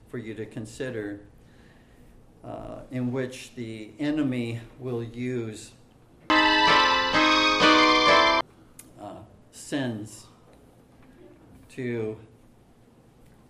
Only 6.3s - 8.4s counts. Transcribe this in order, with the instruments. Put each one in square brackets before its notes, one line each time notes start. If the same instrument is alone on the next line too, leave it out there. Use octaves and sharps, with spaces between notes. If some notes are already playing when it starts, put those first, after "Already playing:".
Already playing: [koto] C4 D#4 G#4 C5 [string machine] A5 B5
[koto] C4 F4 A4 D5
[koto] C4 D#4 G#4 C5 [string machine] C#6 D#6
[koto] B3 D#4 F#4 B4 D5 [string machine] C6 D6
[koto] C4 E4 A4 D5